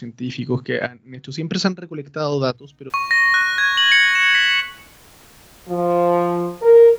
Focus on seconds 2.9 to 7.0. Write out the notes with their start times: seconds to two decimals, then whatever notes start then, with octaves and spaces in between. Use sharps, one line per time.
2.94 C#6
3.11 A#6
3.34 F#6
3.58 G#6
3.77 F#7
3.92 C#7
4.15 E7
4.35 B6
5.68 F3
6.61 A#4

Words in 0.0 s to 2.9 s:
científicos que han hecho, siempre se han recolectado datos, pero